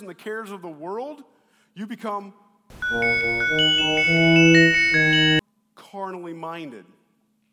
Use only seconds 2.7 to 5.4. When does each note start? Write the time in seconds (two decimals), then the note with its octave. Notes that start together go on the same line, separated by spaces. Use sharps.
2.82 F#6
2.92 A#2
3.02 C#7
3.20 A#2 C#7
3.40 F#6
3.49 D#3
3.59 F#7
3.78 D#3 E7
3.97 C#7
4.07 E3
4.17 C#7
4.36 E7
4.55 A#6
4.74 C#7
4.93 D#3 G#6
5.13 F#7